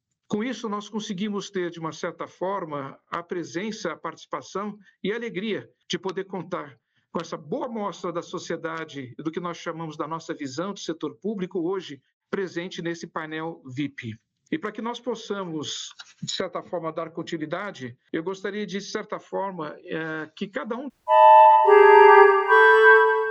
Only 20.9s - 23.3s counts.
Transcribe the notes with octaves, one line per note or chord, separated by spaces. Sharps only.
D#5 A5 B5
G4 G#4 A5 A#5
A4 B5 C#6 G6